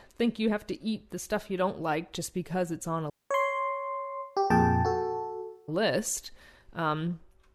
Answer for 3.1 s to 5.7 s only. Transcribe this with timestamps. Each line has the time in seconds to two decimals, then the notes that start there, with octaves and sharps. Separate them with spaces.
3.30 C#5 C6
4.37 G4
4.50 F2 A#2 G#4 G5 A5
4.85 F#4 A4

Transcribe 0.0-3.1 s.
think you have to eat the stuff you don't like just because it's on a